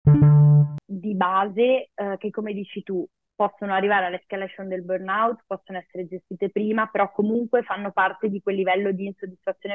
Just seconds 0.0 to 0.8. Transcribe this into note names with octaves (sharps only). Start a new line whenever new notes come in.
D3
D4
D3